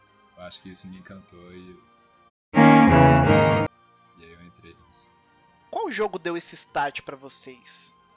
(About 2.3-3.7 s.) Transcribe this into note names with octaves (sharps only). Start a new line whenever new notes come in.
D#3 A#3 C#4
E2 C#3 E3
G#2 D#3 A#3 D#4